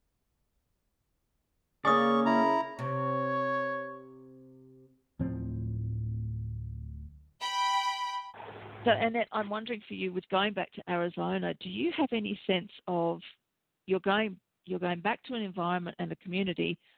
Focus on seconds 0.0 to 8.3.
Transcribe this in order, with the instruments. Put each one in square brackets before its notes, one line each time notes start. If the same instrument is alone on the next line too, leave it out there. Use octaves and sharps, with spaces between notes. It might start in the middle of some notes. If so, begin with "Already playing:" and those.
[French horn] C#3 [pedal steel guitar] A#3 C#4 D5 [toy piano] G#5 D#6 [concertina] C#6
[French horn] C#3 [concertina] E4 A#5
[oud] C3 [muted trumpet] C#5
[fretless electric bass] D1 A2 F3 C4
[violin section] G5 B5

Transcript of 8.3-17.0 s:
So, Annette, I'm wondering for you, with going back to Arizona, do you have any sense of you're going you're going back to an environment and a community,